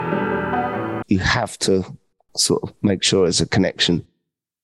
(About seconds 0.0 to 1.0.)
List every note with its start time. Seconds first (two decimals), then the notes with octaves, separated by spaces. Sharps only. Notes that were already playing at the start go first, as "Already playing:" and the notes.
Already playing: E2 B2 A4
0.12 G3
0.32 G3
0.53 B3
0.73 A2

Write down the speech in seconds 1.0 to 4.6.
You have to sort of make sure there's a connection.